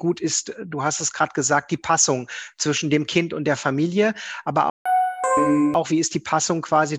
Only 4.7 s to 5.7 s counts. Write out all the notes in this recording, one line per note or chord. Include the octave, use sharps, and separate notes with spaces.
F#5
C5
D3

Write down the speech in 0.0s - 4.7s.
gut ist, du hast es gerade gesagt, die Passung zwischen dem Kind und der Familie, aber